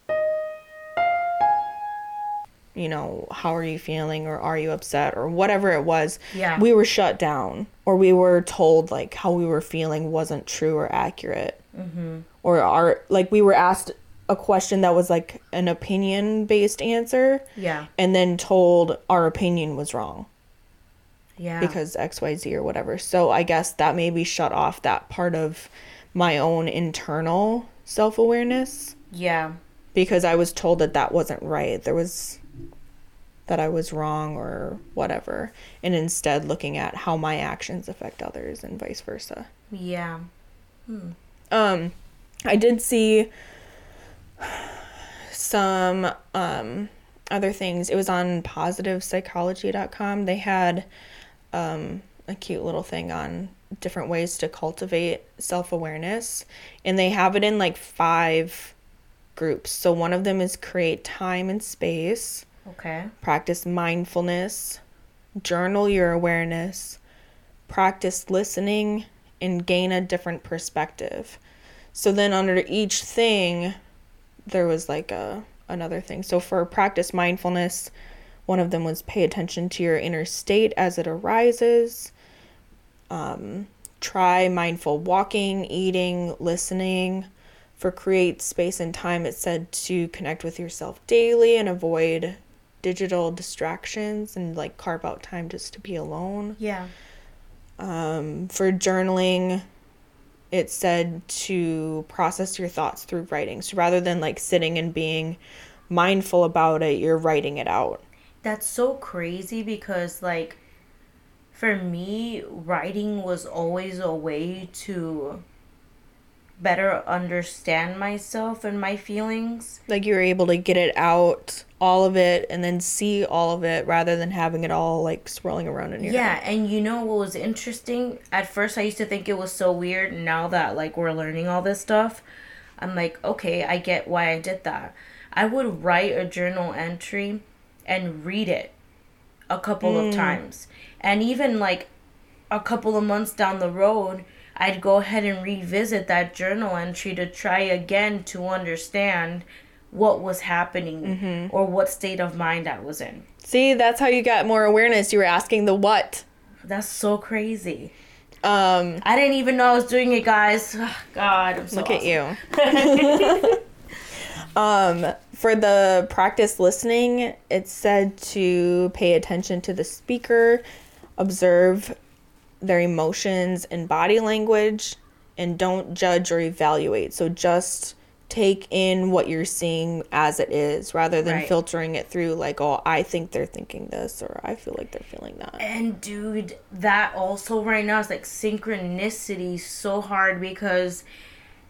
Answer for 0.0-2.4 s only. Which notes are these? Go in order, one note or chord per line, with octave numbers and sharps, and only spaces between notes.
D#5
F5
G#5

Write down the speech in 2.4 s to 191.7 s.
you know how are you feeling or are you upset or whatever it was Yeah. we were shut down or we were told like how we were feeling wasn't true or accurate mm-hmm. or our like we were asked a question that was like an opinion based answer Yeah. and then told our opinion was wrong Yeah. because xyz or whatever so i guess that maybe shut off that part of my own internal self-awareness yeah. because i was told that that wasn't right there was that i was wrong or whatever and instead looking at how my actions affect others and vice versa Yeah. um i did see some um other things it was on positivepsychology.com they had um a cute little thing on different ways to cultivate self-awareness and they have it in like five groups so one of them is create time and space Okay. practice mindfulness, journal your awareness, practice listening, and gain a different perspective. So then under each thing, there was like a another thing. So for practice mindfulness, one of them was pay attention to your inner state as it arises. Um, try mindful walking, eating, listening. For create space and time, it said to connect with yourself daily and avoid digital distractions and like carve out time just to be alone. Yeah. Um, for journaling, it said to process your thoughts through writing. So rather than like sitting and being mindful about it, you're writing it out. That's so crazy because like for me, writing was always a way to better understand myself and my feelings. Like you're able to get it out, all of it, and then see all of it rather than having it all like swirling around in your Yeah, head. and you know what was interesting? At first I used to think it was so weird. Now that like we're learning all this stuff, I'm like, okay, I get why I did that. I would write a journal entry and read it a couple of mm. times. And even like a couple of months down the road, I'd go ahead and revisit that journal entry to try again to understand what was happening or what state of mind I was in. See, that's how you got more awareness. You were asking the what. That's so crazy. Um, I didn't even know I was doing it, guys. God, I'm so Look at you. um, for the practice listening, it said to pay attention to the speaker, observe their emotions and body language, and don't judge or evaluate. So just take in what you're seeing as it is rather than Right. filtering it through like, oh, I think they're thinking this or I feel like they're feeling that. And dude, that also right now is like synchronicity so hard because